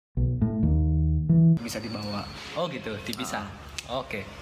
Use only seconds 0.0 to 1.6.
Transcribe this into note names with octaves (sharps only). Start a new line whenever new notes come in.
B1
A2
D#2
E3